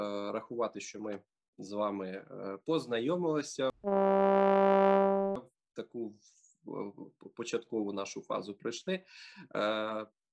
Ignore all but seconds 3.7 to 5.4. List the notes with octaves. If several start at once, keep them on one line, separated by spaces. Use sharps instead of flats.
G3